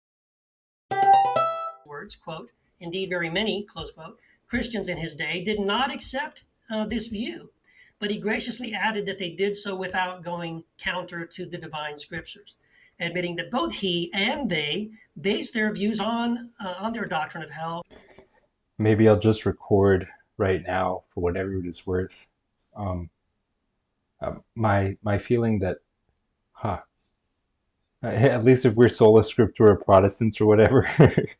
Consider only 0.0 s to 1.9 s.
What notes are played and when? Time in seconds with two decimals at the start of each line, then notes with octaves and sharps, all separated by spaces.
0.91 G4
1.02 G4
1.13 A#5
1.25 B4
1.36 E5